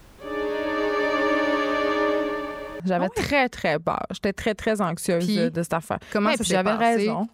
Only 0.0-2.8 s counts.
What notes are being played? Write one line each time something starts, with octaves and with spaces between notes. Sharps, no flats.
D4 D#4 G#4 C#5 D5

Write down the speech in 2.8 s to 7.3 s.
J'avais ah très, très peur. J'étais très, très anxieuse de, cette affaire. Comment ça J'avais raison.